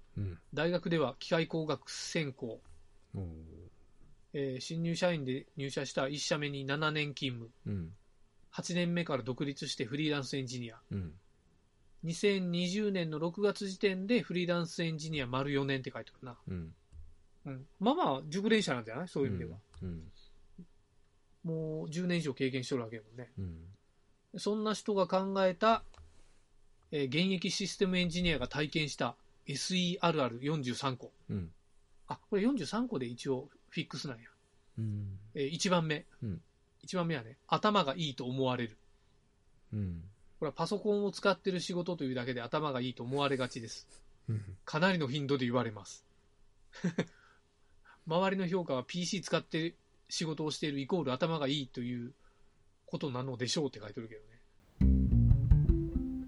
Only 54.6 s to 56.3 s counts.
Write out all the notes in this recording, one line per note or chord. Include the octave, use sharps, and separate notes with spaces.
C2
A#1
C#3
D3
E4
C4